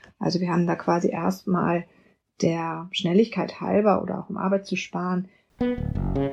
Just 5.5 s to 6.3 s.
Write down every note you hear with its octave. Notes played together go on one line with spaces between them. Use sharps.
B3
D1
F#1
C#3